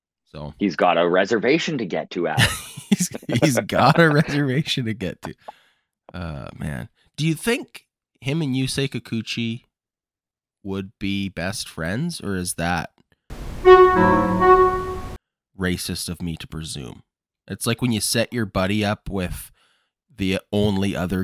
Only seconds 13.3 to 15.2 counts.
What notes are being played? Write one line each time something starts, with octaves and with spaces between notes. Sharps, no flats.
F#4
G#2 F#3 A3 E4
F#4